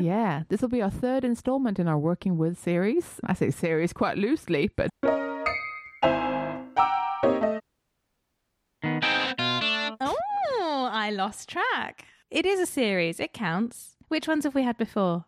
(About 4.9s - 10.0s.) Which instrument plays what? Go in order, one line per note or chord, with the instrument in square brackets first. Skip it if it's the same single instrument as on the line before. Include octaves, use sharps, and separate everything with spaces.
[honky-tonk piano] C#4 A#4 D#5
D#6 C7 C#7
G#1 E4 C5 E5 G#5 F7
F#5 G5 A#5 D6 E6
A#3 C4 D#4 G4 C#5 D#5
A3 D#5
[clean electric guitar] D#3 B3
[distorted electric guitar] B3 C4 [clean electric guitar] D#4 G#4 G5
[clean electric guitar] B2 [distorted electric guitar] F4
[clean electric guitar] A3 [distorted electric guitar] D4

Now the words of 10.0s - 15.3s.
Oh, I lost track. It is a series, it counts. Which ones have we had before?